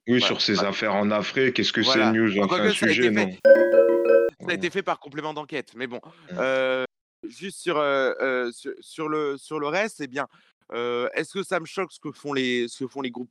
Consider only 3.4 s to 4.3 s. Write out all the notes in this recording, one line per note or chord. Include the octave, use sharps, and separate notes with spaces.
C#5
F4 D5
A#4 C#5
F4
A#4 C#5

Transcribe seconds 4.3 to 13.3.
Ça a été fait par complément d'enquête, mais bon. Mm. Euh, juste sur, sur, sur le, sur le reste, eh bien, euh, est-ce que ça me choque ce que font les, ce que font les groupes